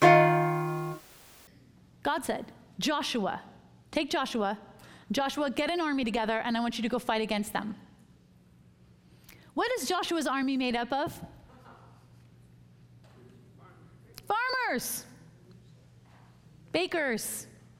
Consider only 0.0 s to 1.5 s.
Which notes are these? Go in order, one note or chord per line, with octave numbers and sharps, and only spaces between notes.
D#3 F4 F5 F#5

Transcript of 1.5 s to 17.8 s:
God said, Joshua, take Joshua, Joshua, get an army together, and I want you to go fight against them. What is Joshua's army made up of? Farmers, bakers,